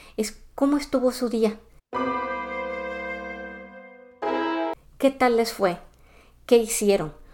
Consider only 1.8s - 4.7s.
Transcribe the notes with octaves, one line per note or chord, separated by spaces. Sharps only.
C2 A#3 B3 C5 B5 D6
E4 G#4 A#4 C5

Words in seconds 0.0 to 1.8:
es cómo estuvo su día,